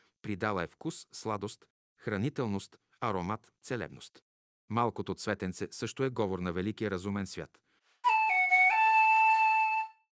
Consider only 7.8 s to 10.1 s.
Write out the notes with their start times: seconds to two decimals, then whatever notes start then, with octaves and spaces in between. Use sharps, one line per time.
8.04 B5
8.09 A5
8.30 F#5
8.49 F#5
8.70 A5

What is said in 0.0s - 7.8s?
придала е вкус, сладост, хранителност, аромат, целебност. Малкото цветенце също е говор на великия разумен свят,